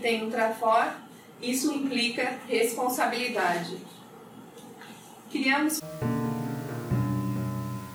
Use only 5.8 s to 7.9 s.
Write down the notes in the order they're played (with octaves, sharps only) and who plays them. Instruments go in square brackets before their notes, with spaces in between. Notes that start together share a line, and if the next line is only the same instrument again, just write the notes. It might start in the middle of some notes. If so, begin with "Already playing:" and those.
Already playing: [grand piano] D#3 E3
[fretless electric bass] B2 G3 A#3 C#4 [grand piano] D3
[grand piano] C#3
C#3
A#2
[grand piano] F#2 [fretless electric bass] B2 G3 B3 D4
[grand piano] F#2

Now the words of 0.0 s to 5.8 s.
tem um trafor, isso implica responsabilidade. Criamos